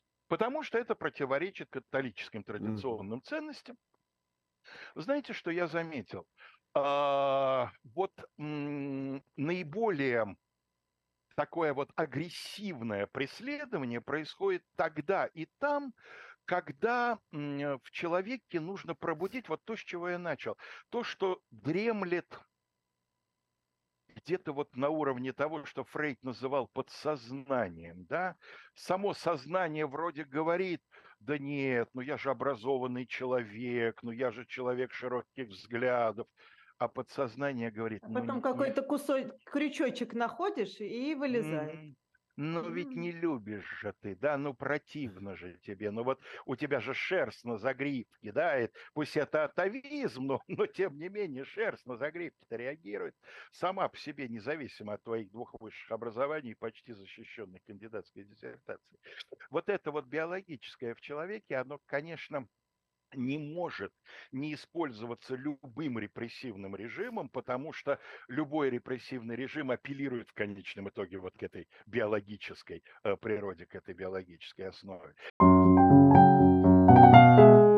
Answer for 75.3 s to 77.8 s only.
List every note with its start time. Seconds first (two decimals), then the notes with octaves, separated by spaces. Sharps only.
75.40 F#2 C6
75.65 F#2
75.77 G5
75.90 C#3
76.11 G#5
76.15 F#3 G5
76.39 F#2
76.64 F#2
76.88 B2 F#5
76.96 G5
77.03 F#5
77.13 B2 F5
77.37 G#3 E5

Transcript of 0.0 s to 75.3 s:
Потому что это противоречит католическим традиционным ценностям, знаете, что я заметил? А, вот м, наиболее такое вот агрессивное преследование происходит тогда и там, когда в человеке нужно пробудить вот то, с чего я начал. То, что дремлет где-то вот на уровне того, что Фрейд называл подсознанием, да, само сознание вроде говорит, да нет, ну я же образованный человек, ну я же человек широких взглядов, а подсознание говорит... А потом ну, какой-то кусок, крючочек находишь и вылезает. Ну ведь не любишь же ты, да, ну противно же тебе, ну вот у тебя же шерсть на загривке, да, и пусть это атовизм, но, но тем не менее шерсть на загривке-то реагирует сама по себе, независимо от твоих двух высших образований, почти защищенных кандидатской диссертацией. Вот это вот биологическое в человеке, оно, конечно, не может не использоваться любым репрессивным режимом, потому что любой репрессивный режим апеллирует в конечном итоге вот к этой биологической э, природе, к этой биологической основе.